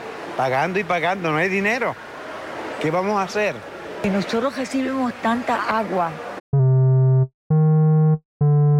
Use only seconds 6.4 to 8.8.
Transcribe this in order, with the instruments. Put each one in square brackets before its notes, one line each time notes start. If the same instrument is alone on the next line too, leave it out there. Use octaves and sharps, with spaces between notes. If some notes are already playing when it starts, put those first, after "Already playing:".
[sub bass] C#3
C3
D#3
D3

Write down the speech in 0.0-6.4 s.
Pagando y pagando, no hay dinero. ¿Qué vamos a hacer? Nosotros recibimos tanta agua.